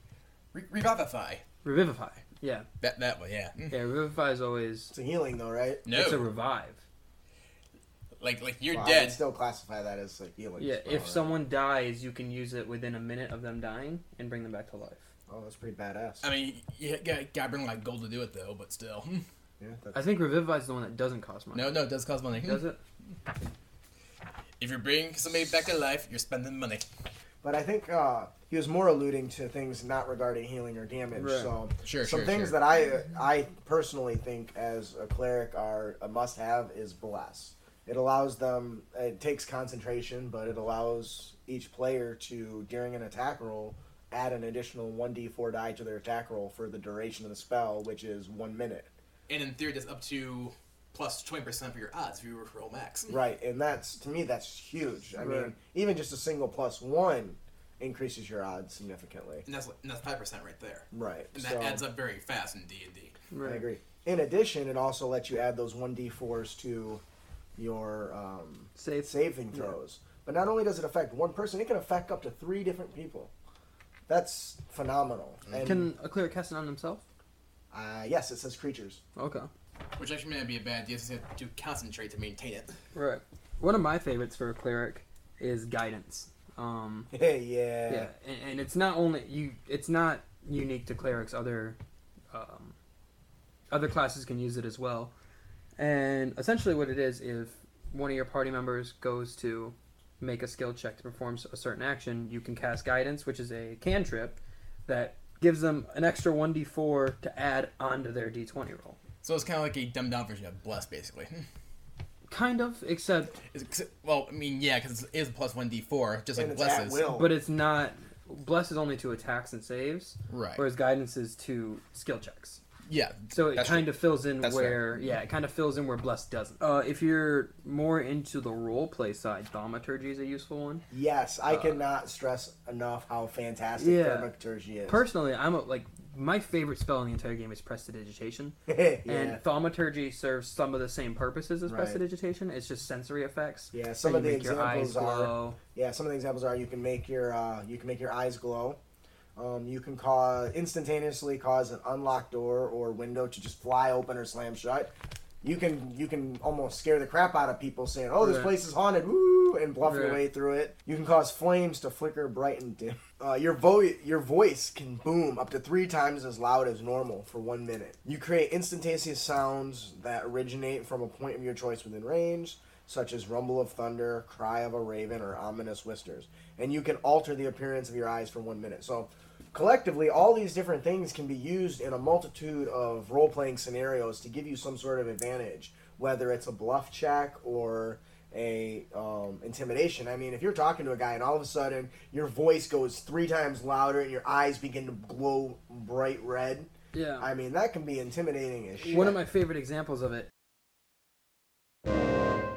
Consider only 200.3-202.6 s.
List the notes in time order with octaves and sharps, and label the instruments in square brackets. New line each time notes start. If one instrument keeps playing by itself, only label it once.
[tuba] D#1 [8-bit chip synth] C2 G#2 [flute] C5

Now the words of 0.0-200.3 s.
Re- revivify. Revivify. Yeah, That that one, yeah. Mm. yeah. Revivify is always It's a healing though, right? No, it's a revive. like like you're Well, I would dead. still classify that as a healing. Yeah, spell, if right? someone dies, you can use it within a minute of them dying and bring them back to life. Oh, that's pretty badass. I mean, you gotta, gotta bring like gold to do it though, but still. yeah, I think Revivify is the one that doesn't cost money. No, no, it does cost money. Does it? If you're bringing somebody back to life, you're spending money. But I think uh, he was more alluding to things not regarding healing or damage. Right. So Sure, some sure, things sure. that I I personally think as a cleric are a must have is bless. It allows them. It takes concentration, but it allows each player to during an attack roll add an additional one d4 die to their attack roll for the duration of the spell, which is one minute. And in theory, that's up to plus twenty percent for your odds if you were to roll max. Right, and that's to me that's huge. I mean, even just a single plus one increases your odds significantly. And that's and that's five percent right there. Right. And that so- adds up very fast in D and D. I agree. In addition, it also lets you add those one d4s to your um, Safe. saving throws. But not only does it affect one person, it can affect up to three different people. That's phenomenal. And Can a cleric cast it on himself? uh, yes, it says creatures. Okay. Which actually may not be a bad idea since you have to concentrate to maintain it. Right. One of my favorites for a cleric is guidance. Um, Hey, yeah. yeah, and, and it's not only you. It's not unique to clerics. Other um, other classes can use it as well. And essentially, what it is, if one of your party members goes to make a skill check to perform a certain action, you can cast guidance, which is a cantrip that gives them an extra one d4 to add onto their d20 roll. So it's kind of like a dumbed down version of Bless, basically. Kind of, except It's- well, I mean, yeah, because it is a plus one D four, just like it's Bless is. will. but it's not. Bless is only to attacks and saves, Right. whereas guidance is to skill checks. Yeah. So it That's kind of fills in That's where, yeah, it kind of fills in where Bless doesn't. Uh, if you're more into the role play side, Thaumaturgy is a useful one. Yes, I Uh, cannot stress enough how fantastic Yeah. thaumaturgy is. Personally, I'm a, like my favorite spell in the entire game is Prestidigitation, yeah. and Thaumaturgy serves some of the same purposes as Right. Prestidigitation. It's just sensory effects. Yeah, some of the make your eyes examples are yeah. Some of the examples are you can make your uh, you can make your eyes glow. Um, you can cause instantaneously cause an unlocked door or window to just fly open or slam shut. You can you can almost scare the crap out of people saying, "Oh, this Right. place is haunted," woo, and bluff your way through it. You can cause flames to flicker bright and dim. Uh, your vo- your voice can boom up to three times as loud as normal for one minute. You create instantaneous sounds that originate from a point of your choice within range, such as rumble of thunder, cry of a raven, or ominous whispers. And you can alter the appearance of your eyes for one minute. So collectively all these different things can be used in a multitude of role-playing scenarios to give you some sort of advantage whether it's a bluff check or a um, intimidation i mean if you're talking to a guy and all of a sudden your voice goes three times louder and your eyes begin to glow bright red Yeah. i mean that can be intimidating as shit One of my favorite examples of it